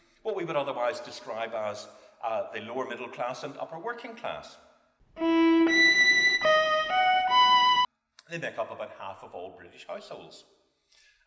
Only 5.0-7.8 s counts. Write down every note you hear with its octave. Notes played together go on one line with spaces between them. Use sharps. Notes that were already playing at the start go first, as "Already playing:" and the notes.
E4
B6
D#5
F#5
B5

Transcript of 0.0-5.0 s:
what we would otherwise describe as uh, the lower middle class and upper working class.